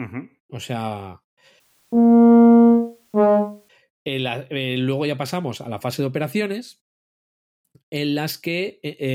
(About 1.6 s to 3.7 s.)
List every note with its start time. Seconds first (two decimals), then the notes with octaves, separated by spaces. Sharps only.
1.94 A#3
3.15 G#3